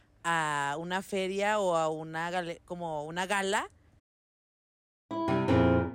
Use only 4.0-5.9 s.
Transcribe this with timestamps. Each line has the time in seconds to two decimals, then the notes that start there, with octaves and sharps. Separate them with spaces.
5.11 E4
5.28 C3 G3
5.48 F2 A#2 B3 C4 E4 G#4